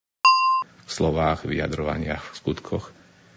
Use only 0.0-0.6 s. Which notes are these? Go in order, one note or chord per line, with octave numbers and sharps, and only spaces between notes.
C6